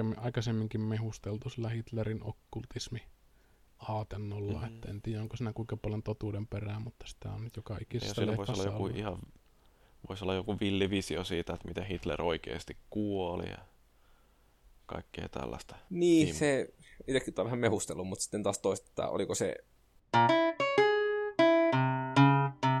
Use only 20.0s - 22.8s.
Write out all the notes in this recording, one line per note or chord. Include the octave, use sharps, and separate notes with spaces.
A#2
E4
C#5
G#4
E4
C3
C#3
C3